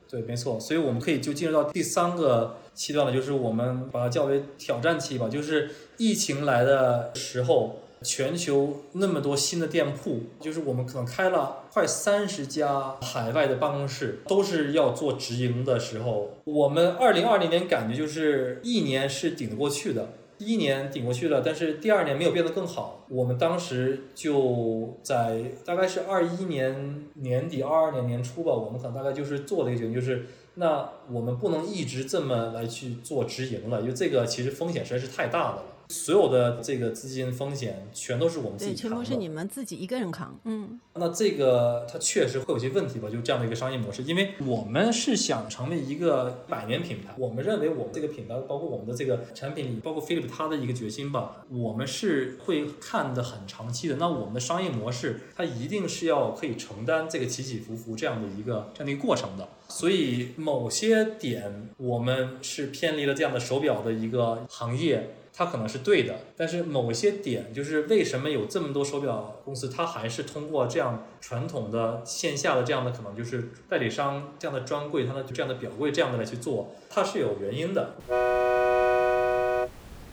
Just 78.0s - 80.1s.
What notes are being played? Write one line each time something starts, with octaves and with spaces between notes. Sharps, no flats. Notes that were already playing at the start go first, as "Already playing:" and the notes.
F#4 B4 D#5